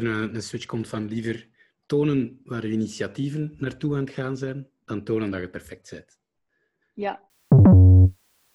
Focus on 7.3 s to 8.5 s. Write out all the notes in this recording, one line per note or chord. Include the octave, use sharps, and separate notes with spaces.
C3
G2
F#3
F#2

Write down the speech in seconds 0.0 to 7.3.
er een, een switch komt van liever tonen waar je initiatieven naartoe aan het gaan zijn, dan tonen dat je perfect bent. Ja,